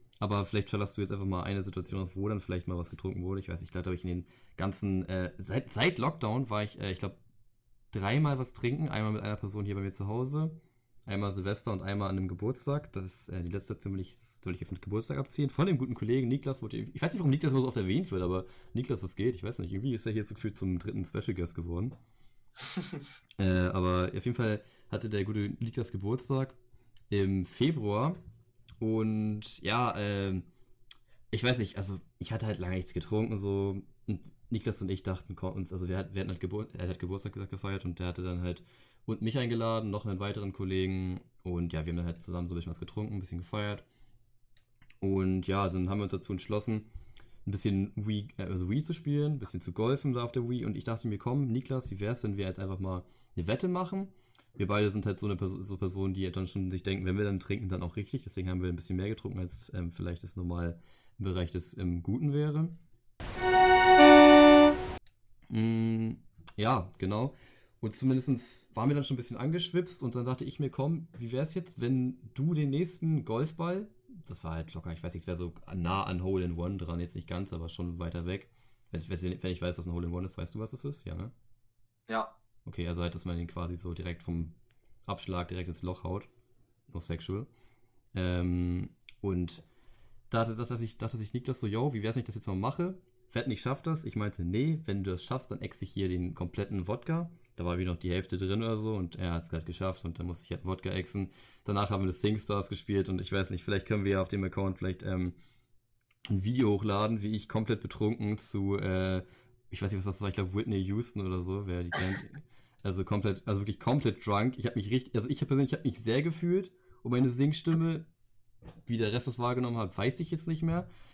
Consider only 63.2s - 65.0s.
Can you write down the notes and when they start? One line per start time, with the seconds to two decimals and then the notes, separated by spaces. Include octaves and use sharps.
63.39 F#4 F#5 A#5
63.99 D4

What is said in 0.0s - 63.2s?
aber vielleicht schallerst du jetzt einfach mal eine Situation aus, wo dann vielleicht mal was getrunken wurde. Ich weiß nicht, glaube ich in den ganzen, äh, seit, seit Lockdown war ich, äh, ich glaube, dreimal was trinken. Einmal mit einer Person hier bei mir zu Hause, einmal Silvester und einmal an einem Geburtstag. Das ist äh, die letzte Station, will ich, will ich auf den Geburtstag abziehen. Von dem guten Kollegen Niklas wurde, ich weiß nicht, warum Niklas immer so oft erwähnt wird, aber Niklas, was geht? Ich weiß nicht, irgendwie ist er hier jetzt gefühlt zum dritten Special Guest geworden. äh, aber auf jeden Fall hatte der gute Niklas Geburtstag im Februar. Und ja, äh, ich weiß nicht, also ich hatte halt lange nichts getrunken, so. Und Niklas und ich dachten uns, also wir, wir hatten halt Gebur er hat Geburtstag gefeiert und der hatte dann halt und mich eingeladen, noch einen weiteren Kollegen. Und ja, wir haben dann halt zusammen so ein bisschen was getrunken, ein bisschen gefeiert. Und ja, dann haben wir uns dazu entschlossen, ein bisschen Wii, äh, also Wii zu spielen, ein bisschen zu golfen da auf der Wii. Und ich dachte mir, komm, Niklas, wie wär's, wenn wir jetzt einfach mal eine Wette machen? Wir beide sind halt so eine Person, so Personen, die dann schon sich denken, wenn wir dann trinken, dann auch richtig. Deswegen haben wir ein bisschen mehr getrunken, als ähm, vielleicht das normal im Bereich des ähm, Guten wäre.